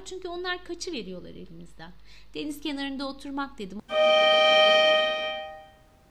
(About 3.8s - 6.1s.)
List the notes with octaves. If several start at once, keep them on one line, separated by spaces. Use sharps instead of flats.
D#5 G5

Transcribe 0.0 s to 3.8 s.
Çünkü onlar kaçı veriyorlar elimizden. Deniz kenarında oturmak dedim.